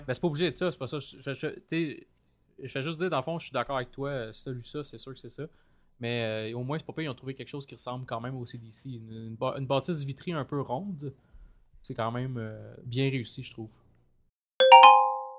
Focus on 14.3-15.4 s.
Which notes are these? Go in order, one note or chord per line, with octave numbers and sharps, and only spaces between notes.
C5
G5 A#5
G#5 C6